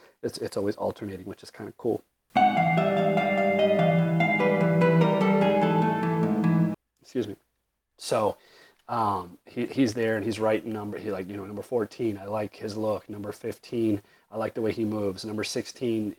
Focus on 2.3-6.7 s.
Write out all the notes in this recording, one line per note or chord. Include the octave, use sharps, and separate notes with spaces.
G#2 F#5
E3 F5
G3 E5
G#2 F5
G3 F5
G#2 F5
G3 D#5
E3 F5
E3
G#2 F5
G3 B4
E3
E3 B4
G3 A#4
G3 A4
G#2 G#4
E3 A4
A3
E3
G#2
E3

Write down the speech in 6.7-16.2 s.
Excuse me. So um, he, he's there and he's writing number. He like you know number fourteen. I like his look. Number fifteen. I like the way he moves. Number sixteen.